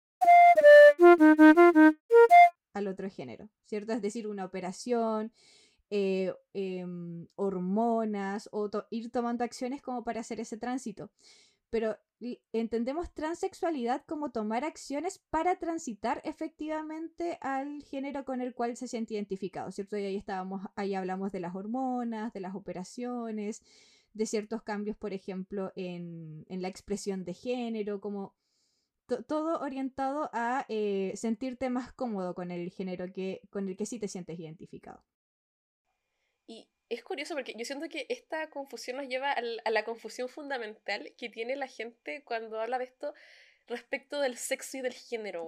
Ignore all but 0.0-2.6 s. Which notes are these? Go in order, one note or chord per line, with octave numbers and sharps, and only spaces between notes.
F#5
F5
D#5
D5
F4
D#4
D#4
F4
D#4
A#4
F5